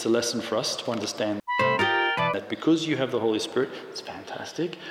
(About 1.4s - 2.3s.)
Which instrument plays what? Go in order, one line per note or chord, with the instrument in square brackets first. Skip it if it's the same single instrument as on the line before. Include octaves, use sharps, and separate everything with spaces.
[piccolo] B5
[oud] C3 A3 [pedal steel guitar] C5
[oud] D#4 F4 G4 [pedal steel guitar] A#4 G5 [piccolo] A6
[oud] B2 E3 [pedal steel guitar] B4 D5 [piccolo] A5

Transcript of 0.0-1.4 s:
a lesson for us to understand